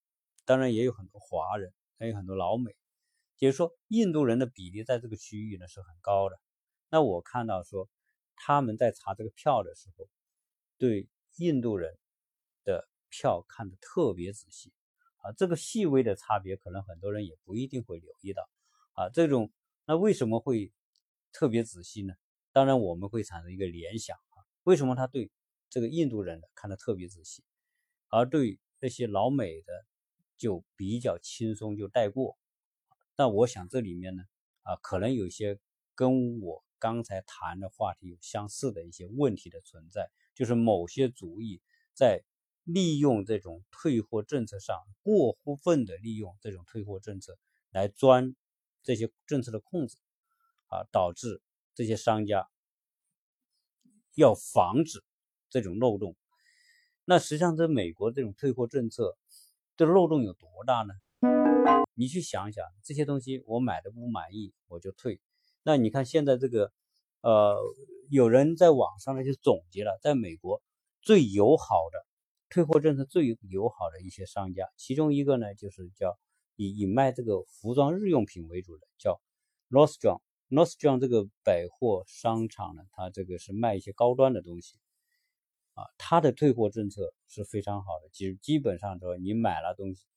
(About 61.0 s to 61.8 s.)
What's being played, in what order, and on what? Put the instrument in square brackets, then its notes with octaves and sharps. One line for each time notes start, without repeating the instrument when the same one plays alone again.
[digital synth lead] B3 [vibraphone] D4 D#5
[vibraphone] C4 A#4 [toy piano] D4
[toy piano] C#4 F5 C6 [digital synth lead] G#4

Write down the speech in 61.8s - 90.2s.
你去想想，这些东西我买的不满意，我就退。那你看现在这个，呃，有人在网上呢就总结了，在美国最友好的退货政策最友好的一些商家，其中一个呢就是叫以以卖这个服装日用品为主的，叫 Nordstrom。Nordstrom 这个百货商场呢，它这个是卖一些高端的东西，啊，它的退货政策是非常好的，其实基本上说你买了东西。